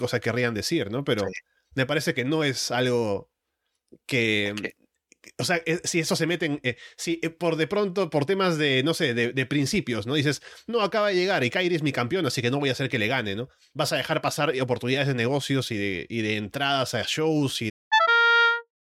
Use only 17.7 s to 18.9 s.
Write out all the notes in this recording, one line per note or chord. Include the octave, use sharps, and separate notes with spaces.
A5
E5
A#4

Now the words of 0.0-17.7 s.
cosa querrían decir, ¿no? Pero me parece que no es algo que... O sea, eh, si eso se mete en. Eh, si por de pronto, por temas de, no sé, de, principios, ¿no? Dices, no, acaba de llegar y Kairi es mi campeón, así que no voy a hacer que le gane, ¿no? Vas a dejar pasar oportunidades de negocios y de, y de entradas a shows y